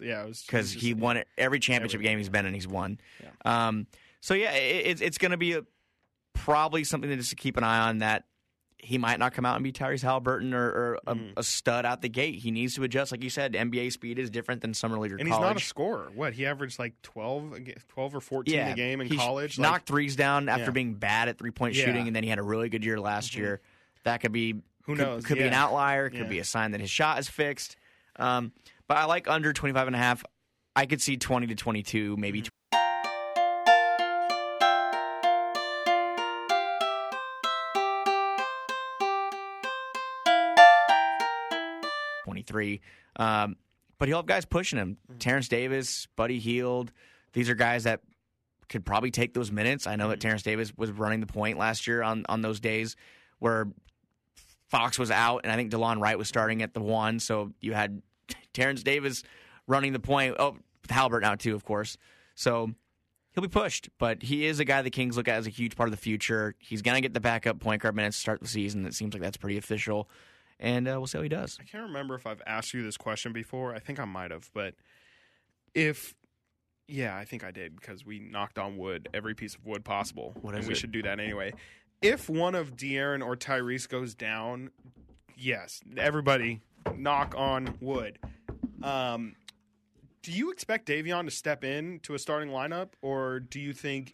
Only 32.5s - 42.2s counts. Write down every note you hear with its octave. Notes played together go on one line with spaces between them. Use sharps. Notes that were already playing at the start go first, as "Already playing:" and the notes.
F4 G5 A#5
D5
F4
A#4 F5 A5
F4
D5
F4 E5 G5
A#4
F4
D5
F4
A#4
G4 F5
G4 E5
C5
C5 E5
G4
G4
C5
C5
G4
G4
C5
C5
E4 F5
D5 F5 A5
E4 G5 A#5
A#4
E4
D5